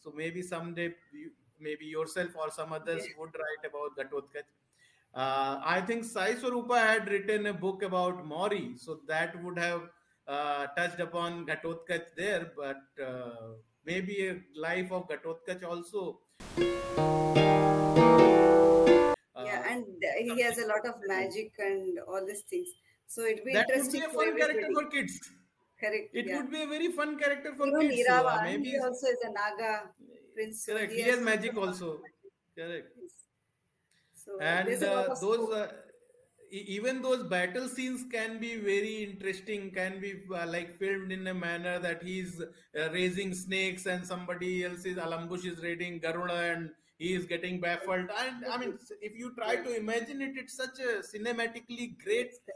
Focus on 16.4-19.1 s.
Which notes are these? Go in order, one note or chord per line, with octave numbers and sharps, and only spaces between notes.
F4 C#5
D#3
D#3 G3 F5 G#5
E3 A#3 D#4
E3 G3 F#4 A4
D4 F4 B4 C#5